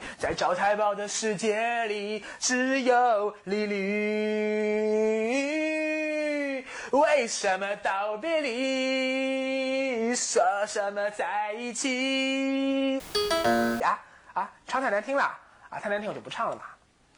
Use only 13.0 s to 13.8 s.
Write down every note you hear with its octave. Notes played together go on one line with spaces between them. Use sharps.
G#4
E4
A#2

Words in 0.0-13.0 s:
在招财宝的世界里，只有利率。为什么道别离？说什么在一起？